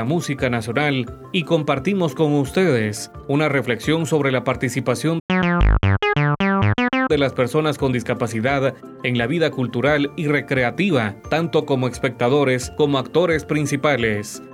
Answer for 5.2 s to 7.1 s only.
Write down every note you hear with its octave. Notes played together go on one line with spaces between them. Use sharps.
F#3
F3
G#1
G2
G#4
D3
G3
G#2
B3
C4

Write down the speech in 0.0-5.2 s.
música nacional y compartimos con ustedes una reflexión sobre la participación